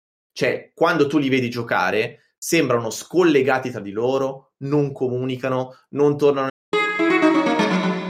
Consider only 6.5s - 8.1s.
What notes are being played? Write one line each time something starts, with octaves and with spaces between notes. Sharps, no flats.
G#4
E4
F#4
D#4
C#4
A#3
G#3
F#3
F#3